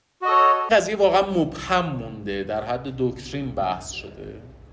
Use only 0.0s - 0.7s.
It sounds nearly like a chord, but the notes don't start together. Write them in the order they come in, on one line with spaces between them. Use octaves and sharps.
F#4 D#5 A4 C#5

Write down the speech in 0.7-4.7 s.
قضیه واقعا مبهم مونده در حد دکترین بحث شده.